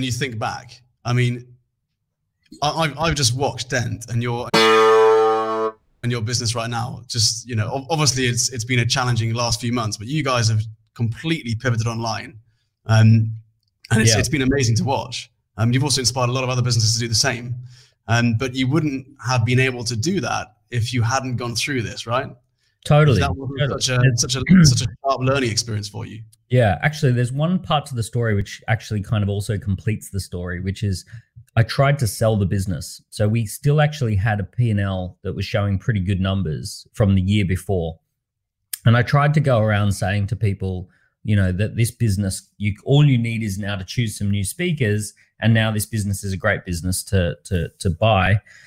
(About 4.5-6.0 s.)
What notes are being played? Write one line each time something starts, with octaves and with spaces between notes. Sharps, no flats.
A2 A3